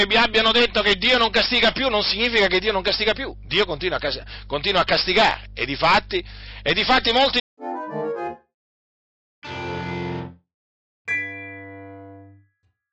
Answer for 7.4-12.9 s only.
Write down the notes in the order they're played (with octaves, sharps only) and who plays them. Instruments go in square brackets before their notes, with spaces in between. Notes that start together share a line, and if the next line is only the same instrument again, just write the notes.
[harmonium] C4 D4 F4 A4
D#4 B4
D3 D#3 G#3 A3 D5
A#4 C#5
D#2 F4 G#4 C5 G#5
[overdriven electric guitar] C2 D4 [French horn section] F2
[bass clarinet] G2 [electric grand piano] G#6 B6 D7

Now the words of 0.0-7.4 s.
vi abbiano detto che Dio non castiga più non significa che Dio non castiga più. Dio continua a, continua a castigare. E di, fatti, e di fatti molti